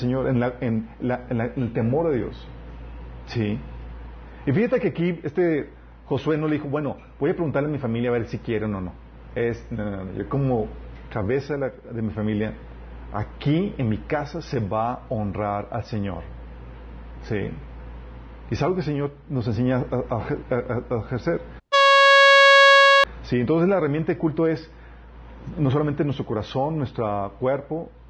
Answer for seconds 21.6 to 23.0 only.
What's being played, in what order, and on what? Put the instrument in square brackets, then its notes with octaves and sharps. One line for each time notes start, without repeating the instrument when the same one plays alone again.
[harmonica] C#5